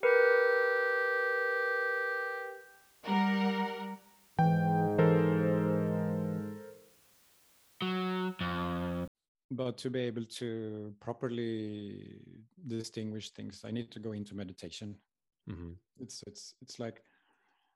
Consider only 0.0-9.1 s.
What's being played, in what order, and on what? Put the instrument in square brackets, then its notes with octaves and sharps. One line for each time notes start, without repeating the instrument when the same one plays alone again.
[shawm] G4 [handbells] A#4 B4
[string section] G3 A#4 F#5
[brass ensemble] G#2 [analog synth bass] E3 [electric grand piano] G5
[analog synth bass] E3 [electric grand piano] A4 A#4 C5
[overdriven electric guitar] F#3
F2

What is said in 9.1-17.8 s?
but to be able to properly distinguish things i need to go into meditation mm-hmm. it's it's it's like